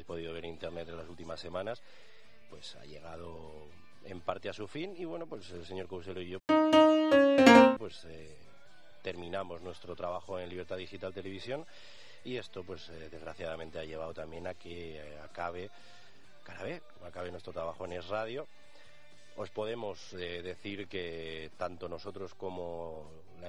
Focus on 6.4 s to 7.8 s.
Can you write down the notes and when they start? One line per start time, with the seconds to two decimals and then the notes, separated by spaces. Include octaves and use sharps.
6.49 D#4
6.73 D#4
7.11 C#4
7.38 C4
7.46 A#3
7.55 C4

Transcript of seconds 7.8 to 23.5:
pues eh, terminamos nuestro trabajo en Libertad Digital Televisión. Y esto pues eh, desgraciadamente ha llevado también a que eh, acabe vez acabe nuestro trabajo en Es Radio. Os podemos eh, decir que tanto nosotros como la